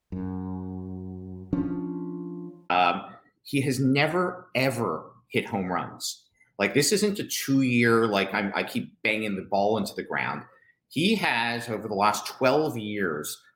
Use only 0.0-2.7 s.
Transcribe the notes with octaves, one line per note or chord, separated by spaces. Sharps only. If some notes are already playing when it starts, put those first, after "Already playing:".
F#2
F3 C#4 D4